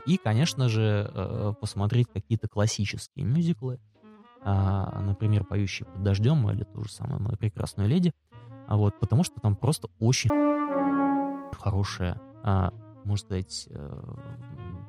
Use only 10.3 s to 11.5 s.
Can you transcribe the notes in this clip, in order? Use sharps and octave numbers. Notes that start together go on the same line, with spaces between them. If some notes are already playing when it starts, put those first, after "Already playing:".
Already playing: D4
F2 D3 F#3 C#4